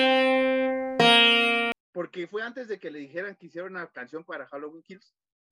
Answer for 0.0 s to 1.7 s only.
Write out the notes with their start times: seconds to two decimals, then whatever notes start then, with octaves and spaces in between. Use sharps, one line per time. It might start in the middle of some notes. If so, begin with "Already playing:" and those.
Already playing: C4
1.00 A#3